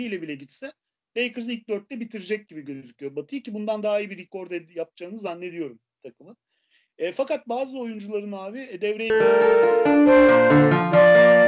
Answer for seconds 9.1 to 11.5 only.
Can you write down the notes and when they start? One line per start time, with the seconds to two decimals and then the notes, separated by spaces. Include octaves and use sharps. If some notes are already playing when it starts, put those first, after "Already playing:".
Already playing: A3
9.20 G3 A#4
9.41 A4
9.63 F4
9.85 D4
10.06 D4 C5
10.28 A#2
10.50 D3
10.71 F3
10.93 F3 D5
11.15 A#3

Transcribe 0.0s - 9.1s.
ile bile gitse Lakers ilk dörtte bitirecek gibi gözüküyor. Batı ki bundan daha iyi bir rekor yapacağını zannediyorum takımın. E, fakat bazı oyuncuların abi e, devreye